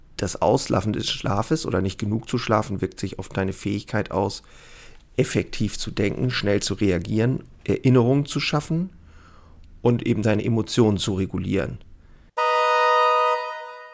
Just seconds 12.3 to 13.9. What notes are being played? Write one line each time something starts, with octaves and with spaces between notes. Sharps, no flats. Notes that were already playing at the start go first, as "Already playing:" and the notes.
B4 D#5 A#5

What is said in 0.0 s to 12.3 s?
das Auslaffen des Schlafes oder nicht genug zu schlafen wirkt sich auf deine Fähigkeit aus, effektiv zu denken, schnell zu reagieren, Erinnerungen zu schaffen und eben deine Emotionen zu regulieren.